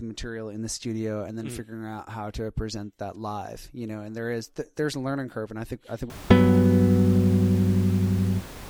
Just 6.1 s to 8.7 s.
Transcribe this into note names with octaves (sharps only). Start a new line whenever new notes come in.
G2 F#3 B3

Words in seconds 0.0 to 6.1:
material in the studio and then Mm. figuring out how to present that live. You know, and there is th- there's a learning curve, and I think I think